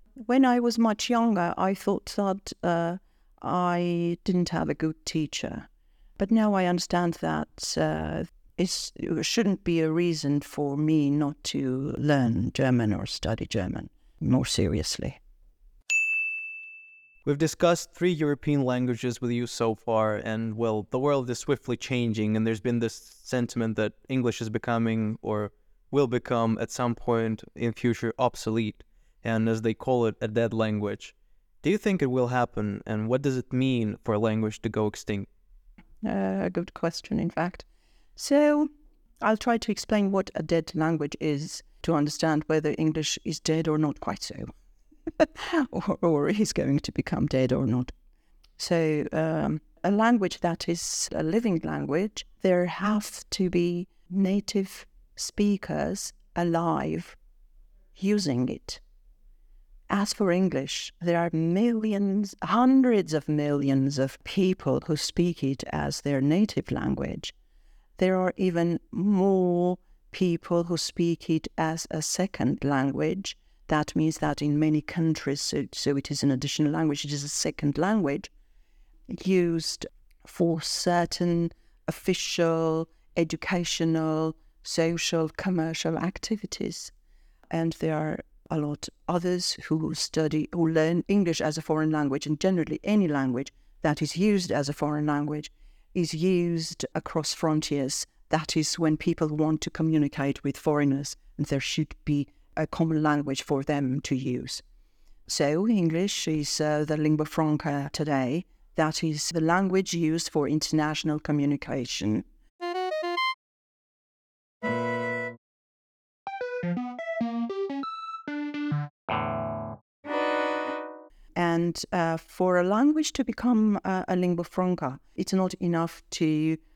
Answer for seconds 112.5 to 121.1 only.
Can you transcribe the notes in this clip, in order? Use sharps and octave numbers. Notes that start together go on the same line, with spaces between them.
F4
F#4
D#5
F4
C6
A#2 B4 E5 B5
G5
B4
F3
B3
E5
A#3
G4
C#4
E6
D4
D4
D3
E2 A2 D3
D4 D#4 F#4 B4